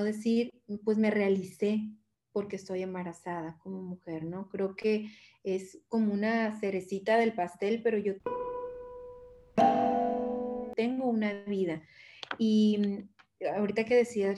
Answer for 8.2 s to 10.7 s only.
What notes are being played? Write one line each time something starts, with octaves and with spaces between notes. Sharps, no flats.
B4
A3 B3 D4 E5 F5 G5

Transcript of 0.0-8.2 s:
decir, pues me realicé porque estoy embarazada como mujer, ¿no? Creo que es como una cerecita del pastel, pero yo